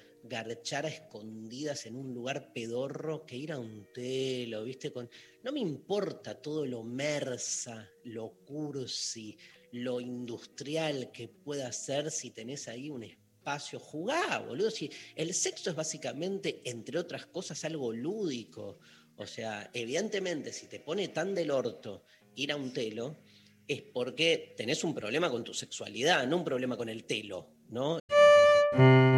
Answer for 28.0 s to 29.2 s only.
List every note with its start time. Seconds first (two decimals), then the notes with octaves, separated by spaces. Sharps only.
28.12 D5
28.74 C3